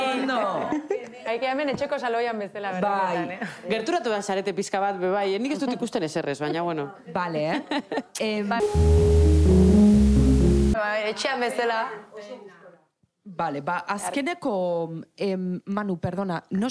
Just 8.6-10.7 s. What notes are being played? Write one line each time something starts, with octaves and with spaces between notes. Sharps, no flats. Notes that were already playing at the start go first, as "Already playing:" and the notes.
Already playing: G#4
D#2
D#2
D#3
F#3
G#3
C2
C3
F3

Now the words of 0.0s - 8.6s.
ondo. Hai que hemen etxeko saloian bezala berdinetan, Bai. eh? Gerturatu da zarete pizka bat, be bai, nik ez dut ikusten eserrez, baina bueno. Vale, eh? Em, Bai,